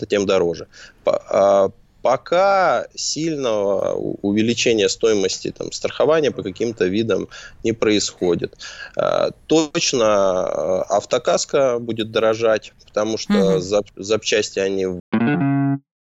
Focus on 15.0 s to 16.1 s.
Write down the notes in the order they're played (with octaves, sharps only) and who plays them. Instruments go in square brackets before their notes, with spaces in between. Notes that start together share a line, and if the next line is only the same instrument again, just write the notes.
[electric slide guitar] A2
A#2
D3
F2
C#3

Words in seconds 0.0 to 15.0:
тем дороже. Пока сильного увеличения стоимости там, страхования по каким-то видам не происходит. А, точно а, автокаска будет дорожать, потому что угу. запчасти они в